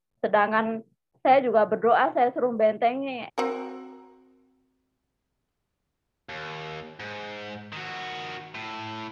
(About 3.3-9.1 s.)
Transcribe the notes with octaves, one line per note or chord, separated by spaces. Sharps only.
C4 F#4 A#4
D#2
G#2
D#3 F#4
A2